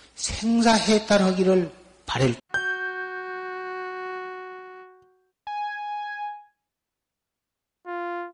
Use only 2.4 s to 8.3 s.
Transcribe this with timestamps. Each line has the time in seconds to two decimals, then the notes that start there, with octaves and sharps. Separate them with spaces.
2.54 F#4 G6
5.47 G#5
7.87 F4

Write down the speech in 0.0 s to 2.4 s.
생사해탈하기를 바랄